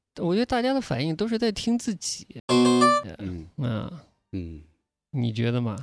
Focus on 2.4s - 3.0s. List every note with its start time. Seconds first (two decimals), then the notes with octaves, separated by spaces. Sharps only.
2.49 B2 C5
2.65 C5
2.81 D5